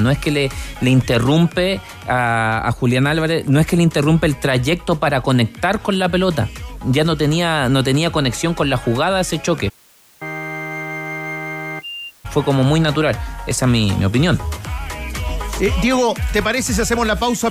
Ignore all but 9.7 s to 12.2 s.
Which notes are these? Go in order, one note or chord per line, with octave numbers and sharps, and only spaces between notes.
D#3 G4 C7
F7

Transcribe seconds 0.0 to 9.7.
No es que le, le interrumpe a, a Julián Álvarez, no es que le interrumpe el trayecto para conectar con la pelota. Ya no tenía, no tenía conexión con la jugada ese choque.